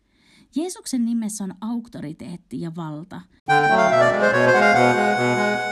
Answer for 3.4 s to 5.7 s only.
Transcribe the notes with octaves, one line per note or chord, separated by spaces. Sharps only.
D3 G5
G5
F#3 A3
F5
B2 E5
D5
G#3
C5
B2 C#5
C5
G#3 F#5
F5
B2 F#5
G#3
B2
G#3